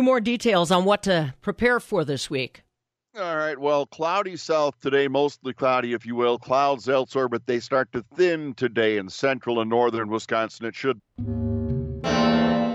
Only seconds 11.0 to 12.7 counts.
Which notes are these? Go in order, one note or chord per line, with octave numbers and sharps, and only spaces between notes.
D#2 G#2 B3
D2 C3
E2 G2 A3 A#3 C4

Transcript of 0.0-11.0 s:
more details on what to prepare for this week. All right. Well, cloudy south today, mostly cloudy, if you will. Clouds elsewhere, but they start to thin today in central and northern Wisconsin. It should